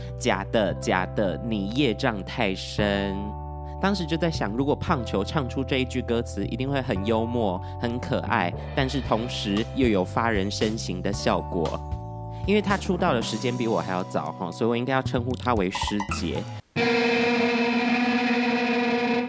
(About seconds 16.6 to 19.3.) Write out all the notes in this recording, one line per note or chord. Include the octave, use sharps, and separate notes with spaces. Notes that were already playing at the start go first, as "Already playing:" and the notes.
A#3 B3